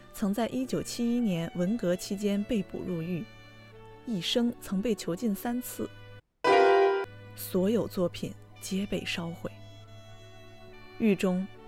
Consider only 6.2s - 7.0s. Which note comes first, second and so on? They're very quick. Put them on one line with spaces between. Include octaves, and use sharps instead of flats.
B4 G4 F4 A#4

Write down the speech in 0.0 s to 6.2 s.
曾在1971年文革期间被捕入狱，一生曾被囚禁三次，